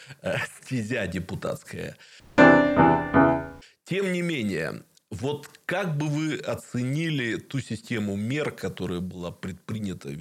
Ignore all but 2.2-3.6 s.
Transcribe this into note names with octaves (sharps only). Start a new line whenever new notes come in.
E2 C3 E3 C4 D4
E2 C3 E3
E2 C#3 E3